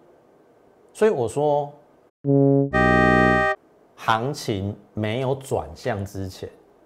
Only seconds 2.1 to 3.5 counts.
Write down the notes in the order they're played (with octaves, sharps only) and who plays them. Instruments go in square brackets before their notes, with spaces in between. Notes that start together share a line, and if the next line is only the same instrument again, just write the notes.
[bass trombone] C#3
[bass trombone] B1 [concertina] G4 D#5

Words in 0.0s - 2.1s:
所以我说，